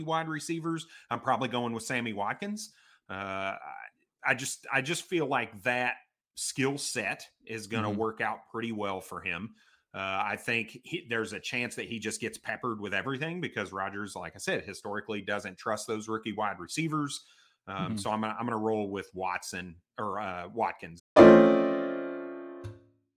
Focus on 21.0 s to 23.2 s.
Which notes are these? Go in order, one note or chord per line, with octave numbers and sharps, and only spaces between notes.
F3 A3 C4 C#4 D5 D#5